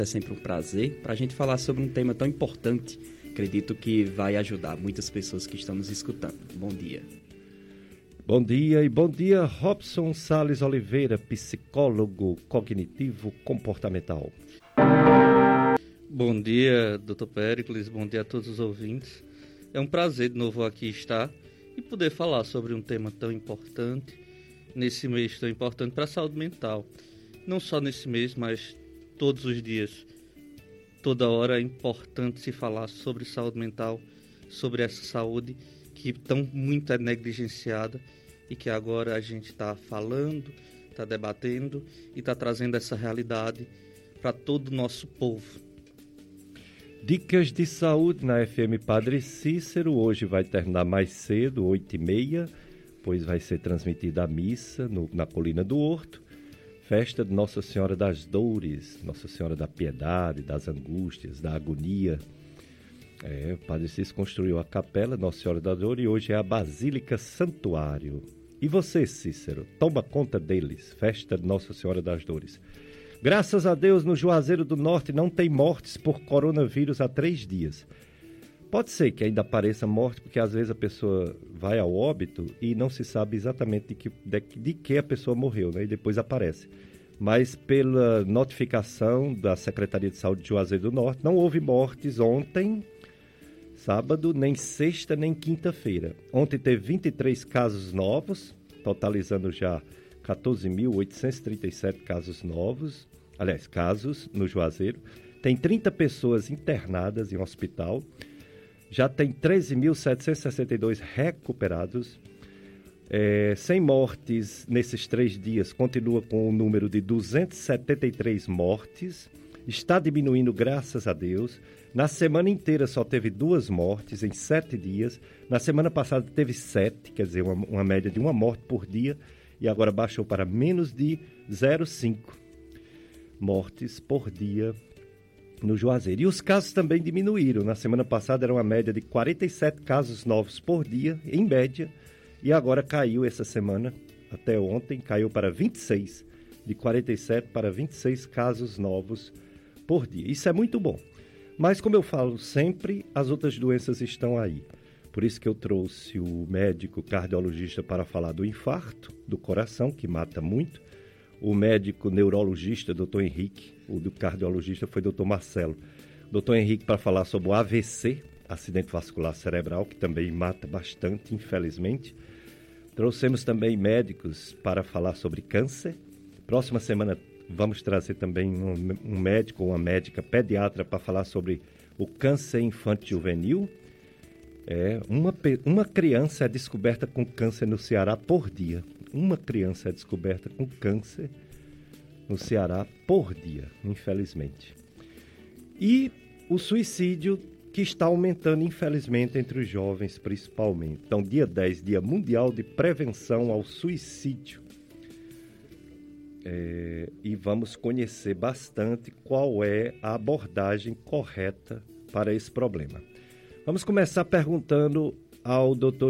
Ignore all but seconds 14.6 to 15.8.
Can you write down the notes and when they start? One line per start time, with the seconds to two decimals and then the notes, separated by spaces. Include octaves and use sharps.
14.78 C3 D#3 G3 D5
15.06 C3 G3 A#4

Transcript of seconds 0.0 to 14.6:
É sempre um prazer para a gente falar sobre um tema tão importante. Acredito que vai ajudar muitas pessoas que estão nos escutando. Bom dia. Bom dia e bom dia, Robson Sales Oliveira, psicólogo cognitivo comportamental.